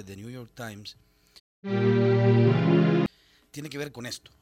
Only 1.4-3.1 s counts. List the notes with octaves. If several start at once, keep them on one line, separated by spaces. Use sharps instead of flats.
A#2 G3 G4
G4
C#3 E3 G#3 F4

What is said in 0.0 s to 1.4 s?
The New York Times,